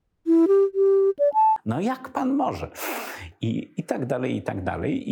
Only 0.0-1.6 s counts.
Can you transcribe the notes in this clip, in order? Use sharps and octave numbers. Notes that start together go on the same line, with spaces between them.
E4
G4
G4
D5
A5